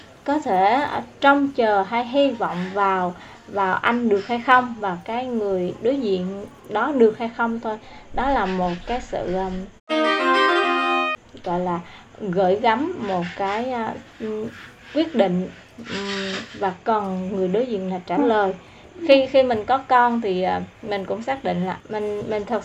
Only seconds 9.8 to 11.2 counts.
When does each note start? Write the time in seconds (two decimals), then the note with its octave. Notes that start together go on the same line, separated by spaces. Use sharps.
9.90 A#3 D#4 D#5
10.04 D#4 G4
10.19 C4 F4 C5
10.33 D#4 G4
10.48 F4 D#5
10.55 G4
10.63 C4 F4
10.77 C4 F4